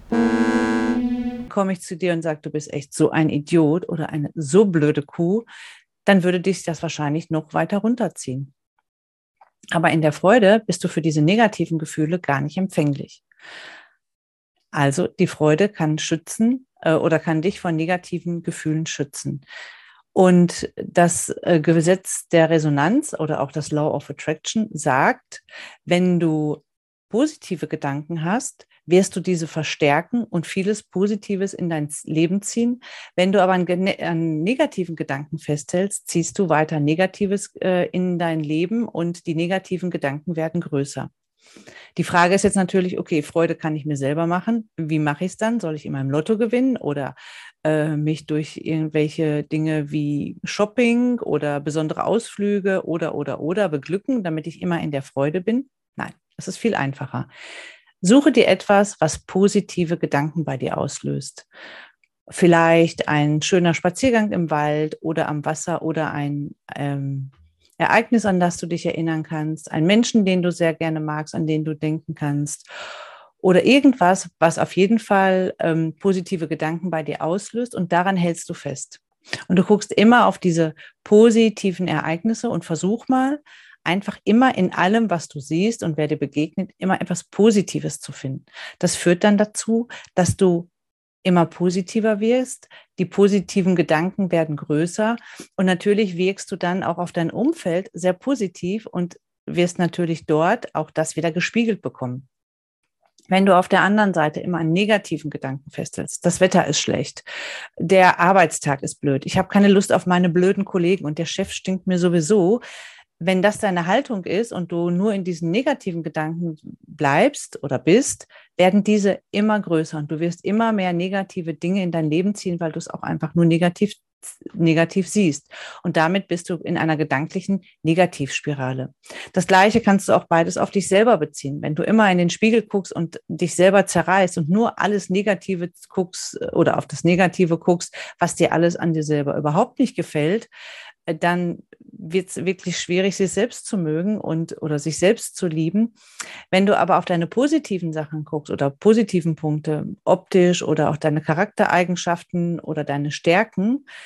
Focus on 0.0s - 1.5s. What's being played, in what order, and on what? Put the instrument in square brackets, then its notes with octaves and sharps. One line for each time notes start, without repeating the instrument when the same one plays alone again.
[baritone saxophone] A2 [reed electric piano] A#3 [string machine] B3